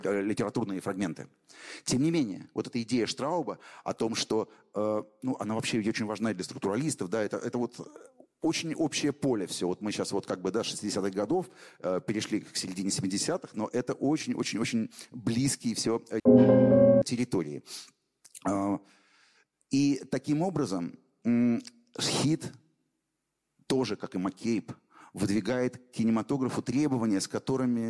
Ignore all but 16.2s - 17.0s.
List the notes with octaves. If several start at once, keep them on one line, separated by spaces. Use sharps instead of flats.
B2 G#3 C4 C5
C5
C#5